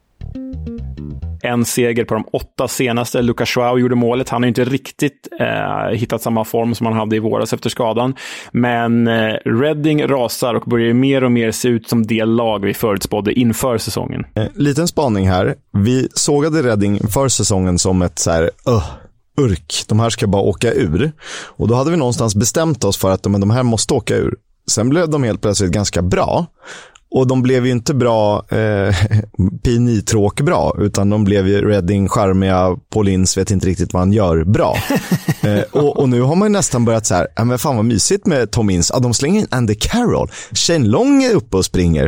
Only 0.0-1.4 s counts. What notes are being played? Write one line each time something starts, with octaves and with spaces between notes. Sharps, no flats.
D1
C4
D#2
A#3
C2
D2
C2
E2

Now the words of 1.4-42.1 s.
En seger på de åtta senaste. Lucas Schwau gjorde målet. Han har inte riktigt eh, hittat samma form som han hade i våras efter skadan. Men eh, Reading rasar och börjar mer och mer se ut som det lag vi förutspådde inför säsongen. Eh, liten spaning här. Vi sågade Reading för säsongen som ett så här, uh, urk, de här ska bara åka ur. Och då hade vi någonstans bestämt oss för att men, de här måste åka ur. Sen blev de helt plötsligt ganska bra. Och de blev ju inte bra, eh, PNI-tråk bra, utan de blev ju Reading, charmiga, Paulins vet inte riktigt vad han gör, bra. eh, och, och, nu har man nästan börjat så här, ja men fan vad mysigt med Tom Ince. Ja, de slänger in Andy Carroll. Shane Long är uppe och springer.